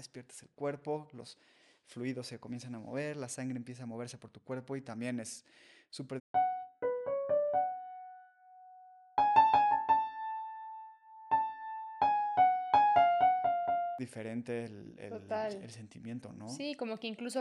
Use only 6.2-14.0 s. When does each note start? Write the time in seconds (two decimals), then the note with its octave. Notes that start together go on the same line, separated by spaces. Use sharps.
6.34 F#5
6.82 B4
7.06 C#5
7.29 D5
7.53 F#5
9.18 G#5
9.36 A5
9.54 G#5
9.71 A5
9.89 A5
11.31 A5
12.02 G#5
12.37 F#5
12.74 G#5
12.96 F5
13.21 F#5
13.44 F5
13.68 F5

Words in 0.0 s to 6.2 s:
despiertas el cuerpo, los fluidos se comienzan a mover, la sangre empieza a moverse por tu cuerpo y también es súper